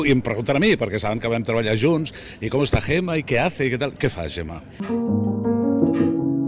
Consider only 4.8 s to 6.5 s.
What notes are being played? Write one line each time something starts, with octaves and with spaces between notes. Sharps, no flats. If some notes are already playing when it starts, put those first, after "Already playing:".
Already playing: G3
A#3
G#2
G3
A#3
C#4
E3
E3
C#3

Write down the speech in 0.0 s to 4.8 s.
i em pregunten a mi, perquè saben que vam treballar junts i com està Gemma i què hace i què tal. Què fas, Gemma?